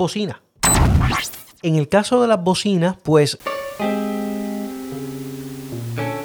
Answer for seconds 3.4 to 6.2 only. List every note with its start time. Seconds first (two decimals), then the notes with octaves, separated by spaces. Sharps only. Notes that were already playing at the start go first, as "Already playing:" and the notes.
3.47 C#5 D5
3.80 G#3 C4 G4 G#4
4.92 C#3
5.72 A#2
5.98 D3 C#4 A4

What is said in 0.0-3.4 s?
bocinas. En el caso de las bocinas, pues